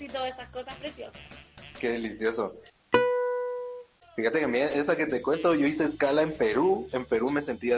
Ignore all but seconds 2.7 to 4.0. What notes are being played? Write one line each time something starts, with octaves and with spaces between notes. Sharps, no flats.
B4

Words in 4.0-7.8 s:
Fíjate que a mí, esa que te cuento, yo hice escala en Perú. En Perú me sentía